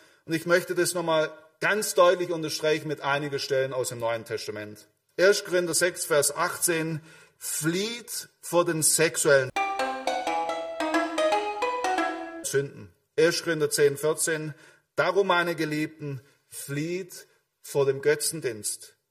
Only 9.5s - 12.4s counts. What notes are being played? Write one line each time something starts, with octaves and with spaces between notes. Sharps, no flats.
G4
C4
F#5
E3
E5
D#4
E4
D#5
G#4
B4
F#4
E4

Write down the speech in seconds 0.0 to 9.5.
Und ich möchte das nochmal ganz deutlich unterstreichen mit einigen Stellen aus dem Neuen Testament. 1. Korinther 6, Vers 18, flieht vor den sexuellen